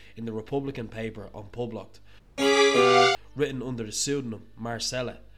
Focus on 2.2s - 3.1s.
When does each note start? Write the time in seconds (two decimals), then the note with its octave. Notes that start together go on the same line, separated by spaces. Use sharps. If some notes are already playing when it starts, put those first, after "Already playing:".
2.38 C#4 G#4 F5 B5 D6 B6
2.74 B2 F4 G4 F5 F#5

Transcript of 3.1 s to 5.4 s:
written under the pseudonym Marcella,